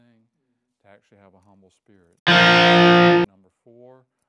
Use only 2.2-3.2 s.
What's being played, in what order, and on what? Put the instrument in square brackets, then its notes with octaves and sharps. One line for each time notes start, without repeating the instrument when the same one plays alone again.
[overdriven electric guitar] F3 A#4